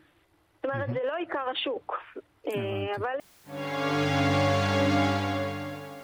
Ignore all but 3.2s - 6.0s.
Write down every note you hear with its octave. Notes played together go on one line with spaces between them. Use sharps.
G2 D3 C#4 C#5 F5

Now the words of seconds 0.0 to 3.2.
זאת אומרת, זה לא עיקר השוק. אה, אבל